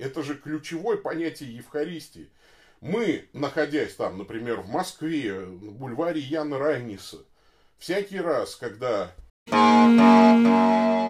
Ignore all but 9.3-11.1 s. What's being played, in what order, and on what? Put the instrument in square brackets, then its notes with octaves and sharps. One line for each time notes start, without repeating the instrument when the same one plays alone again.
[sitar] G#2 [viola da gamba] A#3
[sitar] F#2
F#2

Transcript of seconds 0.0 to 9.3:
Это же ключевое понятие Евхаристии. Мы, находясь там, например, в Москве, на бульваре Яна Райниса, всякий раз, когда